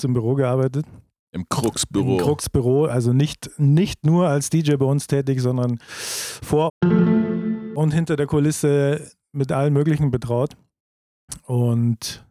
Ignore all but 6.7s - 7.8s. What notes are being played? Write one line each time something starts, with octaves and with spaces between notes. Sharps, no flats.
F3
A3
F3
A3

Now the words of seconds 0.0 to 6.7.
im Büro gearbeitet. Im Krux-Büro. Im Krux Büro, also nicht, nicht nur als DJ bei uns tätig, sondern vor